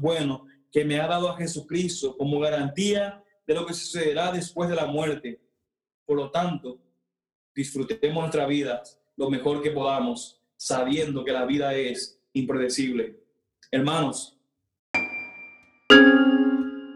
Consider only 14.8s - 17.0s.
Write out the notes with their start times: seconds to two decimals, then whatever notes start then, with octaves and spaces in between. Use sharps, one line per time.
14.94 D7
15.90 C4 C#4 G#4 F6 G#6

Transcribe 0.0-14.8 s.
bueno que me ha dado a Jesucristo como garantía de lo que sucederá después de la muerte. Por lo tanto, disfrutemos nuestra vida lo mejor que podamos, sabiendo que la vida es impredecible. Hermanos,